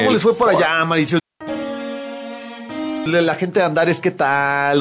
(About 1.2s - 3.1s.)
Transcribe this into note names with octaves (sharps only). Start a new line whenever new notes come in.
D#4
A#3 C#4
C4 D#4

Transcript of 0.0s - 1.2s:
¿Cómo les fue por allá, Maricio?